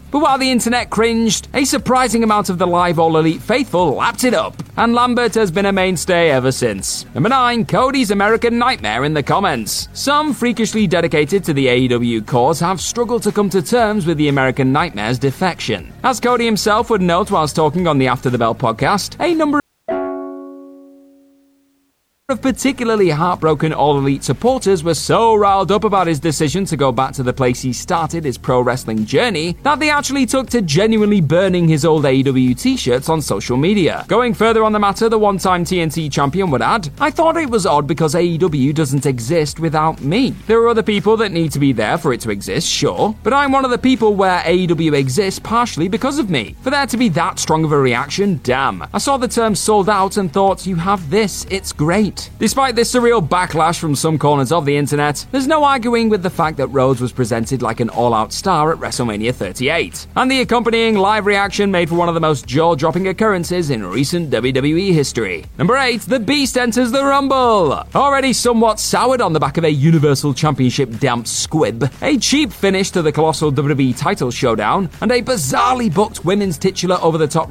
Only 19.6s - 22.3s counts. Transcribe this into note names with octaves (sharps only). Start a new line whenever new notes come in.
C#4 F#4 E5